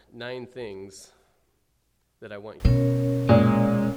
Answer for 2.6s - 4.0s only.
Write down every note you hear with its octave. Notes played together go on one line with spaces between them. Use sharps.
B2 C#4 A#4 C#5
A#2 G#3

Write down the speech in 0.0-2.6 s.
nine things that I want